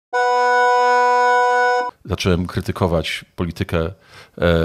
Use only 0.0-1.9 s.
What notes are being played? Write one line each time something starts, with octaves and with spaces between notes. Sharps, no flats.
B4 F#5